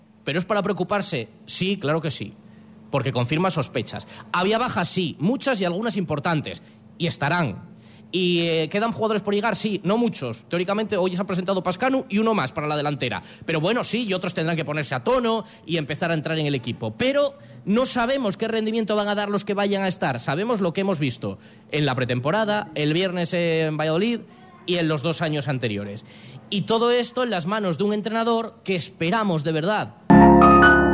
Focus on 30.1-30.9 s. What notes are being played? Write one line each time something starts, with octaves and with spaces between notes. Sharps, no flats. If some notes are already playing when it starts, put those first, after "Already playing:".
Already playing: C#2 C#3 F3 A5
A#5
D#6
F#6